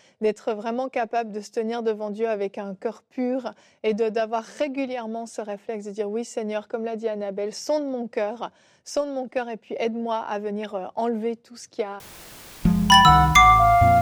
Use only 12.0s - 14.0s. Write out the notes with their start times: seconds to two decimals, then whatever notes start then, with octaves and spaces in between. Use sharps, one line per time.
12.65 F#1 F3 G#3
12.90 G5 B5 A6 F#7
13.05 C2 D#3 F#5 E6
13.35 A1 F#5 D6 C7
13.58 F5
13.81 F2 A#2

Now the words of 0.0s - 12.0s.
d'être vraiment capable de se tenir devant Dieu avec un cœur pur et d'avoir régulièrement ce réflexe de dire oui, Seigneur, comme l'a dit Annabelle, sonde mon cœur sonde mon cœur et puis aide-moi à venir euh, enlever tout ce qu'il y a